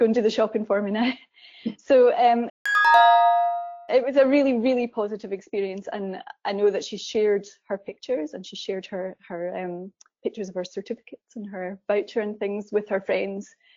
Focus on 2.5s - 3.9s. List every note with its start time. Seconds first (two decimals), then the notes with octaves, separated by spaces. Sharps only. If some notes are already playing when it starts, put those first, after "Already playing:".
2.66 G#6
2.75 D#6
2.85 A#5
2.94 F5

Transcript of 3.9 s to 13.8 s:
it was a really, really positive experience. And I know that she shared her pictures and she shared her her um, pictures of her certificates and her voucher and things with her friends